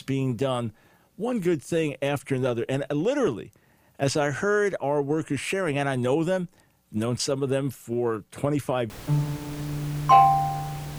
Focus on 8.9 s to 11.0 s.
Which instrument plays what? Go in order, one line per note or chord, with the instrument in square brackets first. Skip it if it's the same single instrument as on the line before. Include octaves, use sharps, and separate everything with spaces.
[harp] D3
[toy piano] F5 G5 C6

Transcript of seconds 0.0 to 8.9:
being done, one good thing after another. And uh, literally, as I heard our workers sharing, and I know them, known some of them for 25